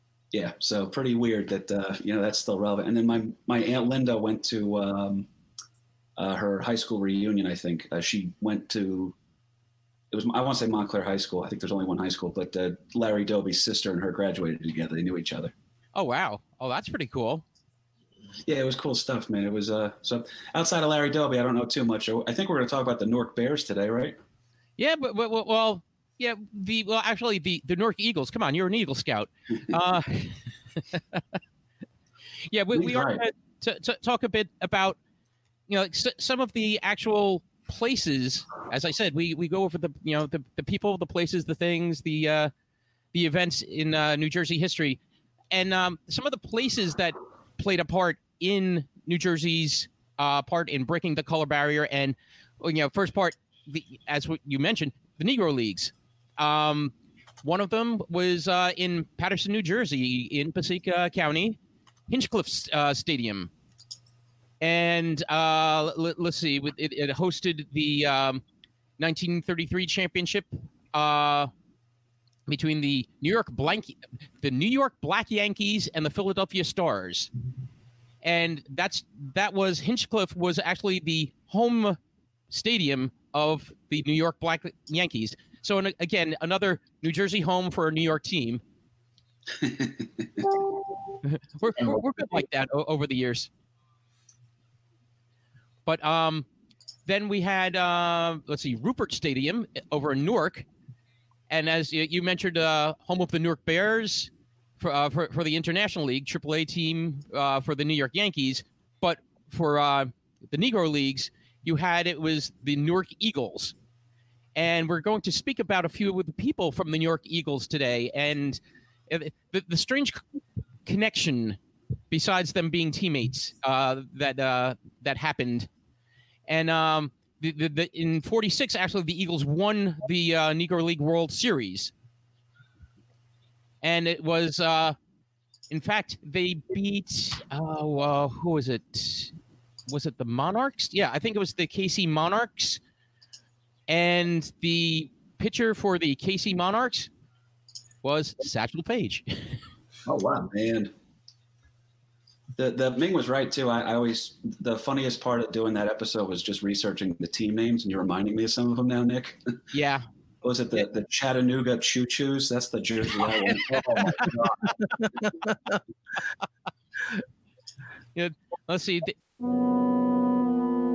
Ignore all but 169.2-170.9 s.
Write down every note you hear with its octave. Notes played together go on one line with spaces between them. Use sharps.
F2 C#3 F#3 A#3 B3
F2 F3 A#3